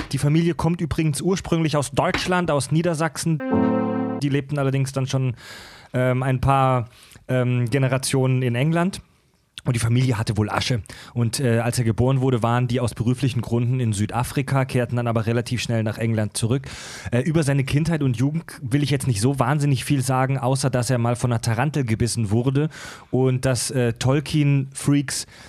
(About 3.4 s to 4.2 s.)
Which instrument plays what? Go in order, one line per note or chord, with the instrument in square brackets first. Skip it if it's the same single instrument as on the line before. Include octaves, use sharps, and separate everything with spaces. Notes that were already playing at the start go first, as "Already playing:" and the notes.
Already playing: [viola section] C4
[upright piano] A2 F#3 A3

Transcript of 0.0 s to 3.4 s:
Die Familie kommt übrigens ursprünglich aus Deutschland, aus Niedersachsen.